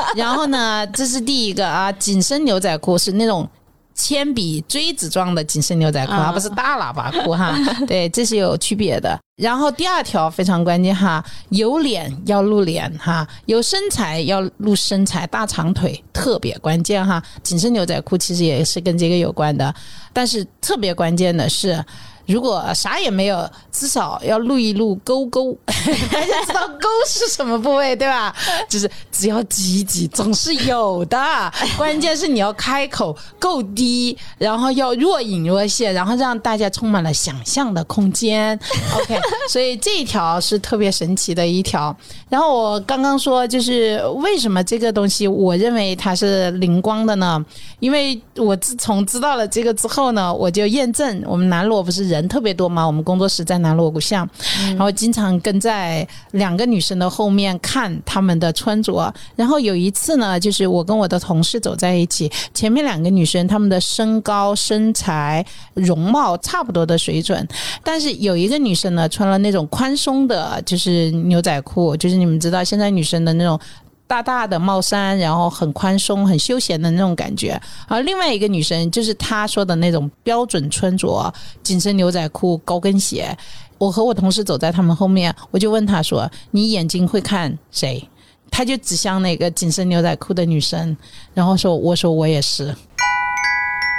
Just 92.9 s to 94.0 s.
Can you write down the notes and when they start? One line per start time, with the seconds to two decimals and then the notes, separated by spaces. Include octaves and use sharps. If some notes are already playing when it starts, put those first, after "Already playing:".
92.99 G#5 B5 F#6 B6 D7
93.37 C#7
93.44 G#6 B6
93.82 B6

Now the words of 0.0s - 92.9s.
然后呢，这是第一个啊，紧身牛仔裤是那种。铅笔锥子状的紧身牛仔裤，而不是大喇叭裤哈。对，这是有区别的。然后第二条非常关键哈，有脸要露脸哈，有身材要露身材，大长腿特别关键哈。紧身牛仔裤其实也是跟这个有关的，但是特别关键的是。如果啥也没有，至少要露一露沟沟，大家知道沟是什么部位对吧？就是只要挤一挤，总是有的。关键是你要开口够低，然后要若隐若现，然后让大家充满了想象的空间。OK，所以这一条是特别神奇的一条。然后我刚刚说，就是为什么这个东西我认为它是灵光的呢？因为我自从知道了这个之后呢，我就验证我们南锣不是人。人特别多嘛，我们工作室在南锣鼓巷，然后经常跟在两个女生的后面看她们的穿着。然后有一次呢，就是我跟我的同事走在一起，前面两个女生她们的身高、身材、容貌差不多的水准，但是有一个女生呢穿了那种宽松的，就是牛仔裤，就是你们知道现在女生的那种。大大的帽衫，然后很宽松、很休闲的那种感觉。而另外一个女生就是她说的那种标准穿着，紧身牛仔裤、高跟鞋。我和我同事走在他们后面，我就问她说：“你眼睛会看谁？”她就指向那个紧身牛仔裤的女生，然后说：“我说我也是。”